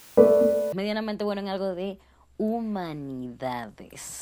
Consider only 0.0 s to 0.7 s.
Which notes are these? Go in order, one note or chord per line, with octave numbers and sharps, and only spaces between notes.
A3 B4 D5
A3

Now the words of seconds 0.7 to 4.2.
medianamente bueno en algo de humanidades